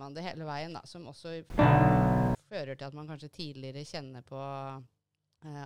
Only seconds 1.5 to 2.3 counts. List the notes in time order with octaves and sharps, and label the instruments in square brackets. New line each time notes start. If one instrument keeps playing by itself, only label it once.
[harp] B1 B2 A3 [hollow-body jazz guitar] D3 D4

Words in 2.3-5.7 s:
fører til at man kanskje tidligere kjenner på eh,